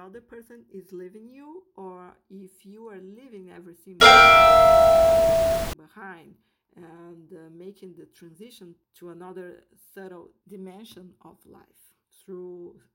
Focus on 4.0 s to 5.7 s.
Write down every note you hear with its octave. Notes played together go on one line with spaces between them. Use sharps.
A#4 E5 F5 G5